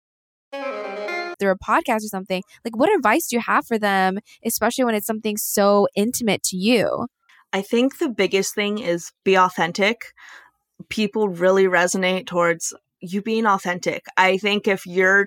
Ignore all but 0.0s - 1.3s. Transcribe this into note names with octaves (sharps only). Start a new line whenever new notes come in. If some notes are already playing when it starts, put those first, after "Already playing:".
C#4
C4
G#3
G3
G#3
F4